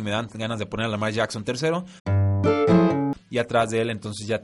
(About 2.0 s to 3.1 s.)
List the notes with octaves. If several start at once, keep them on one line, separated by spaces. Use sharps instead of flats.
G2
D4 A4 F5
F3 F#3 E4 G#4 C5
C#3